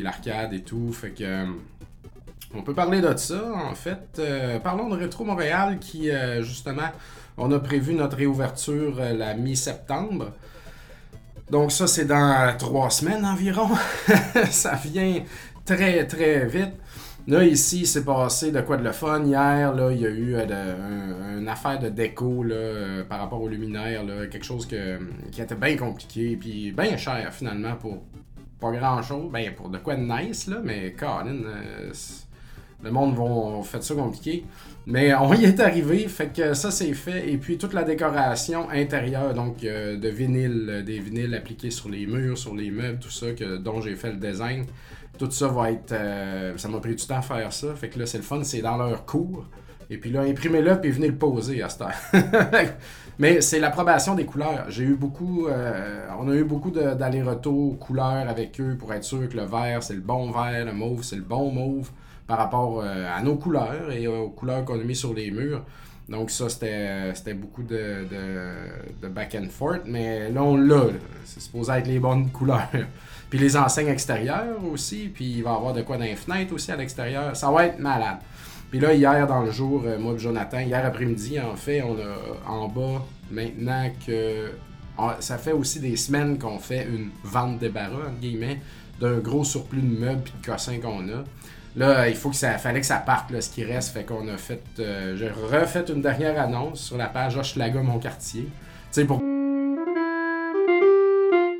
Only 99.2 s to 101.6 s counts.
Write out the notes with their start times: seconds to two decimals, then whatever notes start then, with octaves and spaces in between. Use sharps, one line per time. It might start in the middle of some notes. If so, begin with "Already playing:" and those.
Already playing: C#4
99.77 E4
99.86 F4
99.95 E4
100.54 G4
100.67 F4
100.81 G4
101.32 F4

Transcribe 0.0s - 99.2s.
l'arcade et tout. Fait que euh, on peut parler de ça en fait. parlons de Retro Montréal qui justement on a prévu notre réouverture la mi-septembre. Donc ça, c'est dans trois semaines environ. ça vient très, très vite. Là, ici, c'est passé de quoi de le fun. Hier, là, il y a eu euh, une affaire de déco là, euh, par rapport aux luminaires. Là, quelque chose que, qui était bien compliqué, puis bien cher finalement pour pas grand-chose. Ben, pour de quoi de nice, là, mais Colin, euh, le monde va faire ça compliqué. Mais on y est arrivé, fait que ça c'est fait. Et puis toute la décoration intérieure, donc euh, de vinyle, euh, des vinyles appliqués sur les murs, sur les meubles, tout ça, que, dont j'ai fait le design. Tout ça va être. Euh, ça m'a pris du temps à faire ça. Fait que là c'est le fun, c'est dans leur cours. Et puis là, imprimez-le puis venez le poser à cette heure. Mais c'est l'approbation des couleurs. J'ai eu beaucoup. on a eu beaucoup d'allers-retours couleurs avec eux pour être sûr que le vert c'est le bon vert, le mauve c'est le bon mauve par rapport euh, à nos couleurs et aux couleurs qu'on a mis sur les murs. Donc ça, c'était beaucoup de, back and forth, mais là, on l'a. C'est supposé être les bonnes couleurs. puis les enseignes extérieures aussi, puis il va y avoir de quoi dans les fenêtres aussi à l'extérieur. Ça va être malade. Puis là, hier dans le jour, euh, moi et Jonathan, hier après-midi, en fait, on a en bas, maintenant que. Ça fait aussi des semaines qu'on fait une vente débarras, entre guillemets, d'un gros surplus de meubles et de cossins qu'on a. Là, il faut que ça fallait que ça parte, ce qui reste. Fait qu'on a fait. Euh, j'ai refait une dernière annonce sur la page Hochelaga Mon Quartier. Sais, pour